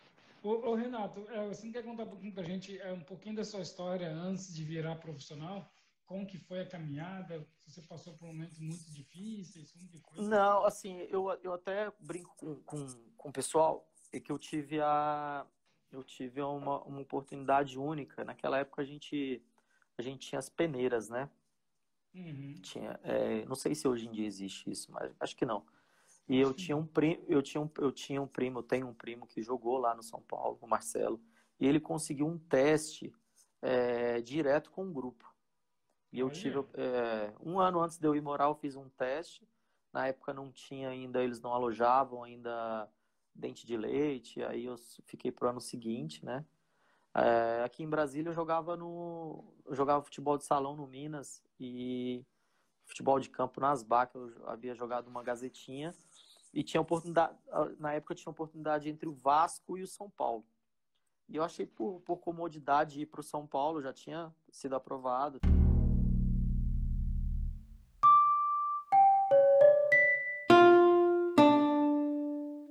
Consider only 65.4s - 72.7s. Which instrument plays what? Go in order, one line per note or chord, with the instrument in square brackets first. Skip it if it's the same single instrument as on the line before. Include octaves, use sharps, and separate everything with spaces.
[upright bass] D1 B1
[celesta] D6
G5
C#5
D5
B6
[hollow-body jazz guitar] F4
D4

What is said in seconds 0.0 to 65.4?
Ô, ô Renato, é, você não quer contar um pouquinho pra gente é, um pouquinho da sua história antes de virar profissional? Como que foi a caminhada? Se você passou por momentos muito difíceis, como que foi? Não, assim, eu, eu até brinco com, com, com o pessoal é que eu tive a eu tive uma, uma oportunidade única. Naquela época a gente a gente tinha as peneiras, né? Uhum. Tinha, é, não sei se hoje em dia existe isso, mas acho que não. E eu tinha um primo, eu tinha um, eu tinha um primo, eu tenho um primo que jogou lá no São Paulo, o Marcelo, e ele conseguiu um teste é, direto com o grupo. E eu tive é, um ano antes de eu ir morar, eu fiz um teste. Na época não tinha ainda, eles não alojavam ainda dente de leite. Aí eu fiquei pro ano seguinte, né? É, aqui em Brasília eu jogava no, eu jogava futebol de salão no Minas e futebol de campo nas Asbac, eu havia jogado uma gazetinha e tinha oportunidade, na época tinha oportunidade entre o Vasco e o São Paulo. E eu achei por, por comodidade ir para o São Paulo, já tinha sido aprovado,